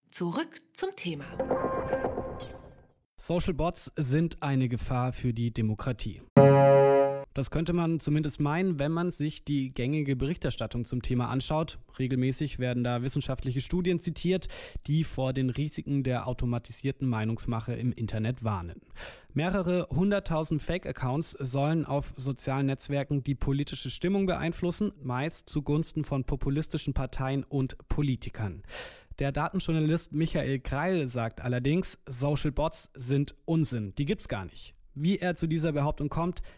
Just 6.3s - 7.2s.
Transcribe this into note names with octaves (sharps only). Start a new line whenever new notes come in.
C#3